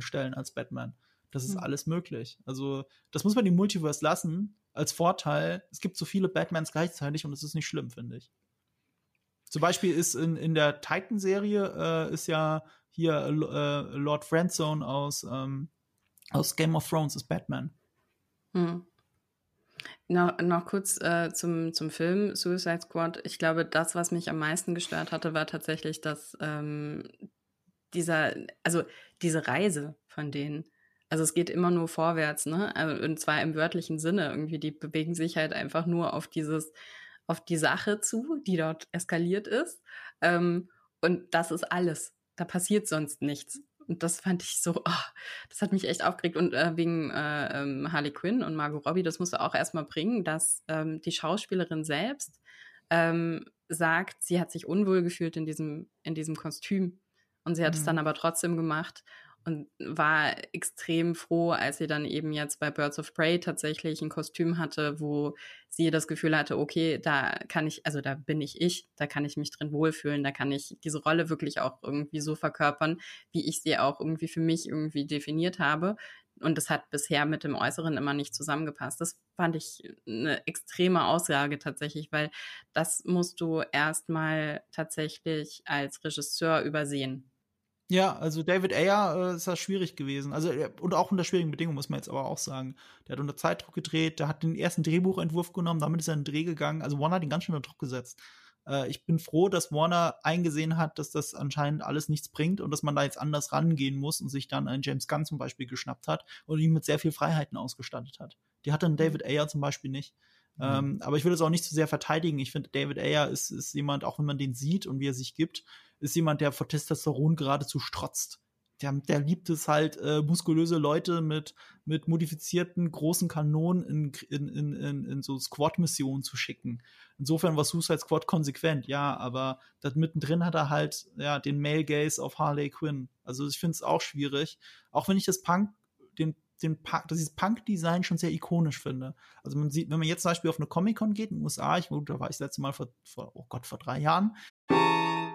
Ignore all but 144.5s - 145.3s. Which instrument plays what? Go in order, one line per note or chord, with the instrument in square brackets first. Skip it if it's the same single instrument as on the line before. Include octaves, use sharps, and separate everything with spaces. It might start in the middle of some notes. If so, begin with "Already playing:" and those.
[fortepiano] C#3 G4 [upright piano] E3 [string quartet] A5 D#6 [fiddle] A#5 C#6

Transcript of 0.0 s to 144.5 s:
stellen als Batman. Das ist mhm. alles möglich. Also, das muss man im Multiverse lassen, als Vorteil. Es gibt so viele Batmans gleichzeitig und das ist nicht schlimm, finde ich. Zum Beispiel ist in, in der Titan-Serie äh, ist ja hier äh, Lord Friendzone aus, ähm, aus Game of Thrones ist Batman. Hm. Noch, noch kurz äh, zum, zum Film Suicide Squad. Ich glaube, das, was mich am meisten gestört hatte, war tatsächlich, dass ähm, dieser, also diese Reise von denen, also es geht immer nur vorwärts, ne? Also, und zwar im wörtlichen Sinne. Irgendwie, die bewegen sich halt einfach nur auf dieses, auf die Sache zu, die dort eskaliert ist. Ähm, und das ist alles. Da passiert sonst nichts. Und das fand ich so, oh, das hat mich echt aufgeregt. Und äh, wegen äh, ähm, Harley Quinn und Margot Robbie, das musst du auch erstmal bringen, dass ähm, die Schauspielerin selbst ähm, sagt, sie hat sich unwohl gefühlt in diesem, in diesem Kostüm. Und sie hat mhm. es dann aber trotzdem gemacht und war extrem froh, als sie dann eben jetzt bei Birds of Prey tatsächlich ein Kostüm hatte, wo sie das Gefühl hatte, okay, da kann ich, also da bin ich ich, da kann ich mich drin wohlfühlen, da kann ich diese Rolle wirklich auch irgendwie so verkörpern, wie ich sie auch irgendwie für mich irgendwie definiert habe. Und das hat bisher mit dem Äußeren immer nicht zusammengepasst. Das fand ich eine extreme Aussage tatsächlich, weil das musst du erstmal tatsächlich als Regisseur übersehen ja, also David Ayer äh, ist das schwierig gewesen. Also und auch unter schwierigen Bedingungen muss man jetzt aber auch sagen. Der hat unter Zeitdruck gedreht, der hat den ersten Drehbuchentwurf genommen, damit ist er in den Dreh gegangen. Also Warner hat ihn ganz schön unter Druck gesetzt. Äh, ich bin froh, dass Warner eingesehen hat, dass das anscheinend alles nichts bringt und dass man da jetzt anders rangehen muss und sich dann einen James Gunn zum Beispiel geschnappt hat und ihn mit sehr viel Freiheiten ausgestattet hat. Die hat dann David Ayer zum Beispiel nicht. Mhm. Ähm, aber ich will es auch nicht zu sehr verteidigen. Ich finde, David Ayer ist, ist jemand, auch wenn man den sieht und wie er sich gibt, ist jemand, der vor Testosteron geradezu strotzt. Der, der liebt es halt, äh, muskulöse Leute mit, mit modifizierten großen Kanonen in, in, in, in, in so Squad-Missionen zu schicken. Insofern war Suicide Squad konsequent, ja, aber das mittendrin hat er halt ja den Male Gaze auf Harley Quinn. Also ich finde es auch schwierig. Auch wenn ich das Punk, den den Punk, dieses Punk-Design schon sehr ikonisch finde. Also man sieht, wenn man jetzt zum Beispiel auf eine Comic-Con geht in den USA, ich, da war ich das letzte Mal vor, vor, oh Gott, vor drei Jahren,